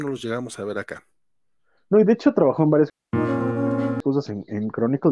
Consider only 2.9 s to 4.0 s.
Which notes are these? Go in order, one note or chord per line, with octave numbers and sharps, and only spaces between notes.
A#2 D#4
C#4
A#2 C4
C#4
C4